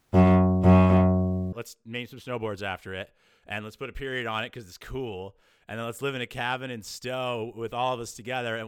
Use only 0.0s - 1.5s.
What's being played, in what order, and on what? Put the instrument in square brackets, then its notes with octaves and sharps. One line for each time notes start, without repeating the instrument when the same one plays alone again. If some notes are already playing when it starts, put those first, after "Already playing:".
[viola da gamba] F#2
F#2